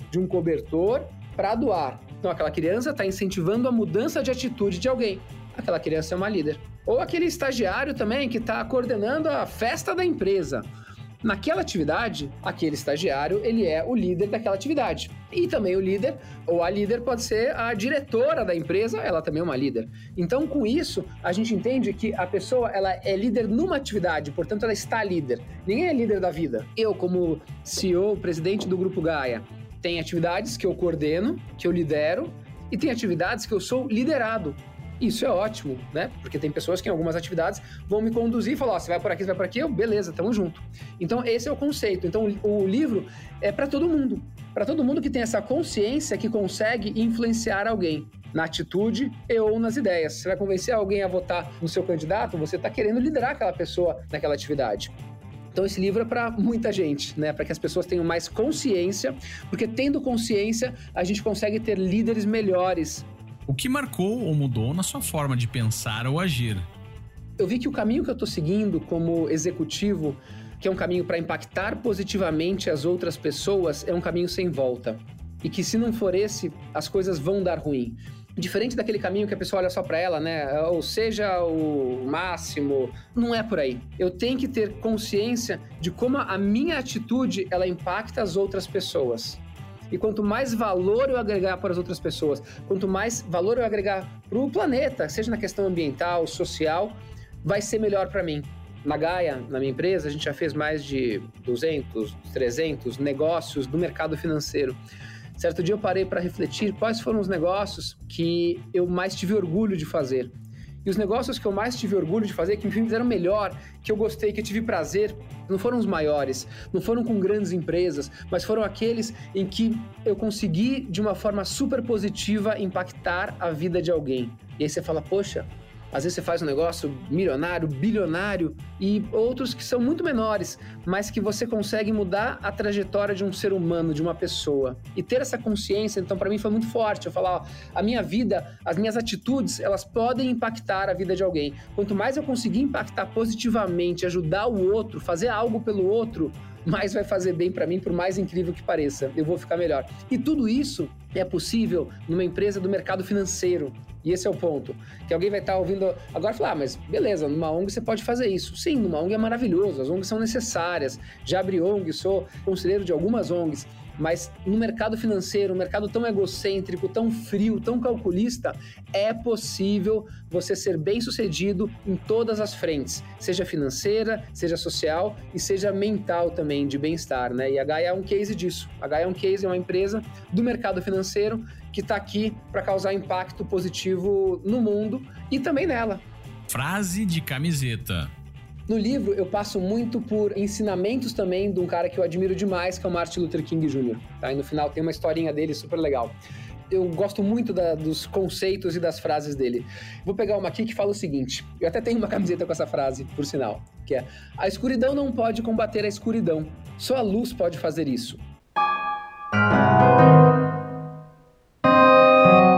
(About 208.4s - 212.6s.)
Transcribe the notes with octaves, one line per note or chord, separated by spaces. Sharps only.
G#5 D6
G#2 F6 F#6 B6 D7
C2 F#5
B3 C5
D#3 C4 D#4
C4 D#5
F#3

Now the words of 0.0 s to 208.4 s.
de um cobertor, para doar. Então, aquela criança está incentivando a mudança de atitude de alguém. Aquela criança é uma líder. Ou aquele estagiário também que está coordenando a festa da empresa Naquela atividade, aquele estagiário, ele é o líder daquela atividade. E também o líder, ou a líder pode ser a diretora da empresa, ela também é uma líder. Então, com isso, a gente entende que a pessoa, ela é líder numa atividade, portanto, ela está líder. Ninguém é líder da vida. Eu, como CEO, presidente do Grupo Gaia, tem atividades que eu coordeno, que eu lidero, e tem atividades que eu sou liderado. Isso é ótimo, né? Porque tem pessoas que em algumas atividades vão me conduzir e falar: oh, você vai por aqui, você vai por aqui, eu, beleza, tamo junto. Então, esse é o conceito. Então, o livro é para todo mundo. Para todo mundo que tem essa consciência que consegue influenciar alguém na atitude e ou nas ideias. Você vai convencer alguém a votar no seu candidato, você está querendo liderar aquela pessoa naquela atividade. Então esse livro é para muita gente, né? Para que as pessoas tenham mais consciência, porque tendo consciência a gente consegue ter líderes melhores o que marcou ou mudou na sua forma de pensar ou agir? Eu vi que o caminho que eu estou seguindo como executivo, que é um caminho para impactar positivamente as outras pessoas, é um caminho sem volta. e que se não for esse, as coisas vão dar ruim. Diferente daquele caminho que a pessoa olha só para ela, né? Ou seja, o máximo, não é por aí. Eu tenho que ter consciência de como a minha atitude ela impacta as outras pessoas. E quanto mais valor eu agregar para as outras pessoas, quanto mais valor eu agregar para o planeta, seja na questão ambiental, social, vai ser melhor para mim. Na Gaia, na minha empresa, a gente já fez mais de 200, 300 negócios do mercado financeiro. Certo dia eu parei para refletir quais foram os negócios que eu mais tive orgulho de fazer. E os negócios que eu mais tive orgulho de fazer, que me fizeram melhor, que eu gostei, que eu tive prazer, não foram os maiores, não foram com grandes empresas, mas foram aqueles em que eu consegui, de uma forma super positiva, impactar a vida de alguém. E aí você fala, poxa, às vezes você faz um negócio milionário, bilionário e outros que são muito menores, mas que você consegue mudar a trajetória de um ser humano, de uma pessoa. E ter essa consciência, então, para mim foi muito forte. Eu falar, ó, a minha vida, as minhas atitudes, elas podem impactar a vida de alguém. Quanto mais eu conseguir impactar positivamente, ajudar o outro, fazer algo pelo outro, mais vai fazer bem para mim, por mais incrível que pareça. Eu vou ficar melhor. E tudo isso é possível numa empresa do mercado financeiro. E esse é o ponto. Que alguém vai estar tá ouvindo agora falar, ah, mas beleza, numa ONG você pode fazer isso. Sim, numa ONG é maravilhoso, as ONGs são necessárias. Já abri ONG, sou conselheiro de algumas ONGs. Mas no mercado financeiro, um mercado tão egocêntrico, tão frio, tão calculista, é possível você ser bem sucedido em todas as frentes, seja financeira, seja social e seja mental também, de bem-estar. Né? E a Gaia é um case disso. A Gaia é um case, é uma empresa do mercado financeiro que está aqui para causar impacto positivo no mundo e também nela. Frase de camiseta. No livro, eu passo muito por ensinamentos também de um cara que eu admiro demais, que é o Martin Luther King Jr. Tá? E no final tem uma historinha dele super legal. Eu gosto muito da, dos conceitos e das frases dele. Vou pegar uma aqui que fala o seguinte: eu até tenho uma camiseta com essa frase, por sinal, que é: A escuridão não pode combater a escuridão, só a luz pode fazer isso.